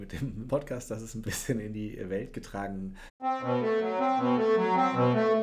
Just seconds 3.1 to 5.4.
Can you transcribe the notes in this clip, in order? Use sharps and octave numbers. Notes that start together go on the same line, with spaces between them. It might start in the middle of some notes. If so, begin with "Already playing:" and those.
C4
B2
A3
F#3
C4
B2
A3
F#3
C4
B2
A3